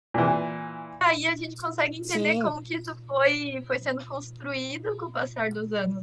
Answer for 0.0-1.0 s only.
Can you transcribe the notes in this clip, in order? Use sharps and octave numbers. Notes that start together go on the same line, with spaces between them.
A#2 E3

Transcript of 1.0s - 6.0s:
Aí a gente consegue entender Sim. como que isso foi, foi sendo construído com o passar dos anos.